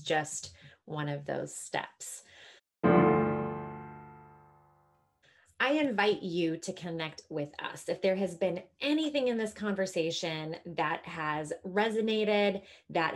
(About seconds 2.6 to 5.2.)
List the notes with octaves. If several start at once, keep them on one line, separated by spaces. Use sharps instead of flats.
D2 G2 F3 A3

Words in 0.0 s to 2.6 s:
just one of those steps.